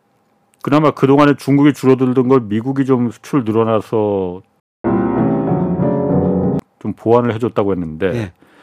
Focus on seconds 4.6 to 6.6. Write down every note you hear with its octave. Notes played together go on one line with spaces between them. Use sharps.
C2 A#2 G3 C4 E4
C3 E3 A3 C#4
F2 D3 F#3
F#2 C#3 F#3 A3 D4
F#1 F2 D3 F#3 B3
C3 D#3 G#3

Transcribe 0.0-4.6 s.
그나마 그 동안에 중국이 줄어들던 걸 미국이 좀 수출 늘어나서